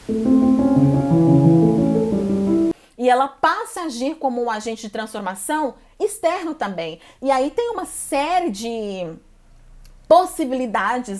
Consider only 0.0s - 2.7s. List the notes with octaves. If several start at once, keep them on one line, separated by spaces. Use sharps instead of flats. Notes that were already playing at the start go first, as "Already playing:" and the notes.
A3
C4
C4
C#4
C#3
C#4
E3
C#3
E3
A3
C#4
A4
G3
G3
E4